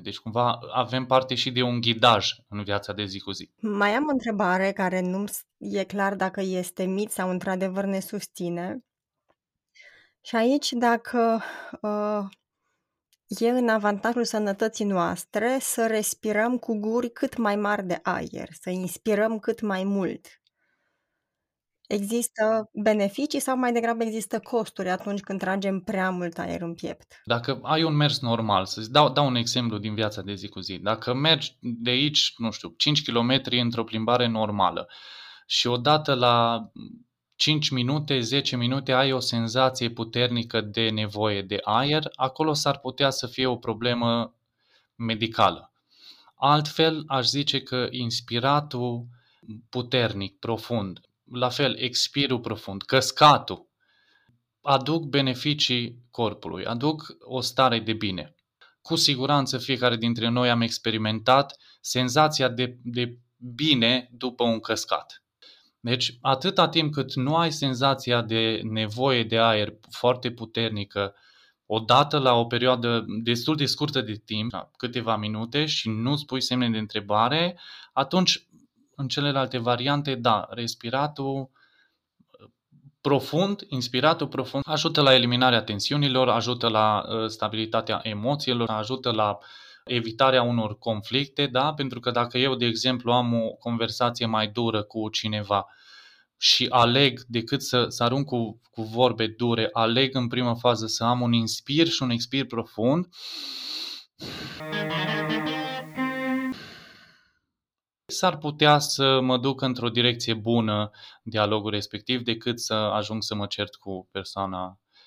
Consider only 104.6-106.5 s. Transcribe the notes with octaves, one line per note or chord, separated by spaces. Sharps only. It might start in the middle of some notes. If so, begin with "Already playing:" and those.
Already playing: D#3
G#3
E3
F#3
A3
G#3
A3
C4
C4